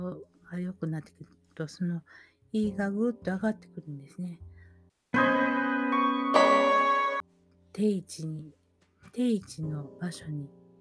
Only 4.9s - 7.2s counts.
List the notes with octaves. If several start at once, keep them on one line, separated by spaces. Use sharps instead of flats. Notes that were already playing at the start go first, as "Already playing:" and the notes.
B3 C#4 B4 C5 D#5 G#5
C#6
G#3 C#5 D5 B5